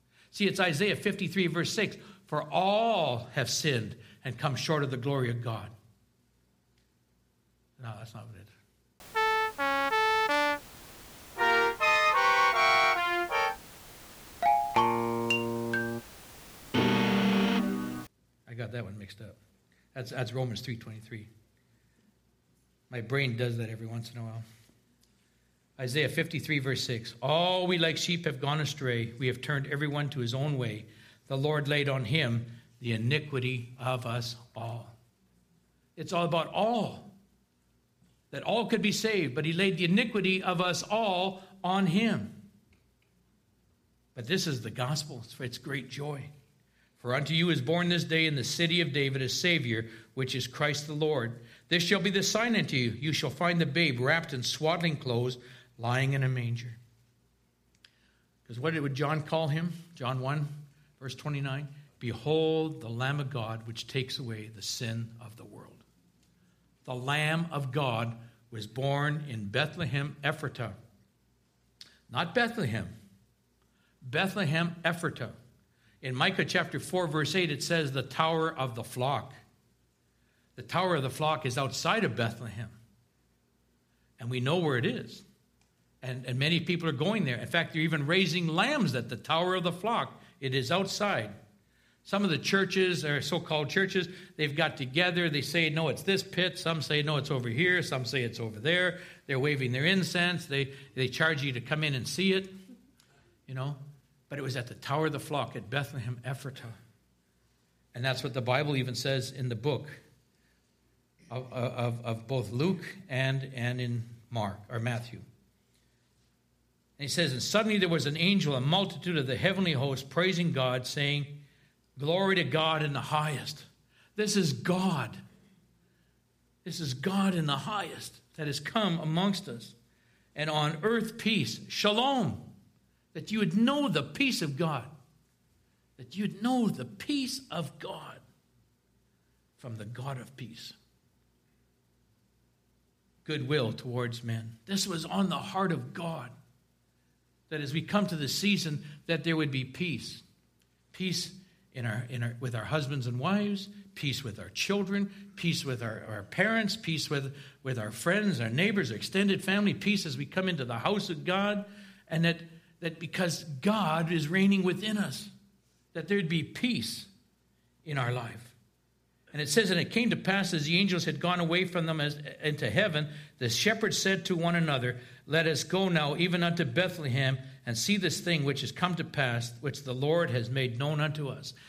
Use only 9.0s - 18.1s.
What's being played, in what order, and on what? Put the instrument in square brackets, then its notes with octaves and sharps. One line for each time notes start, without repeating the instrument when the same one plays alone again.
[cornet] A4
C#4
A4
D4
[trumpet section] A#3 F4 G4 A#4
A4 D#5 A5 C6 D#6
G4 B4 C5 A#5 C#6
F#4 A#4 E5 F5 G5 C#6
F4
A4 A#4 C#5 D#5 G5
[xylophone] F5 G#5
[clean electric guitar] A#2 [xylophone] A5 C#6
[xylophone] F7
G6
[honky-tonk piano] B2 D#3 [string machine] G3 [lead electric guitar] A#3 A4